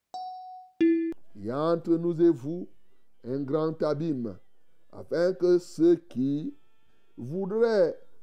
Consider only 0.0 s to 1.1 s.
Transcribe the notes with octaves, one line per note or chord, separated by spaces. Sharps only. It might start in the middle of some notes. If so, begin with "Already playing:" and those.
F#5
E4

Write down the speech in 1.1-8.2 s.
il y a entre nous et vous un grand abîme, afin que ceux qui voudraient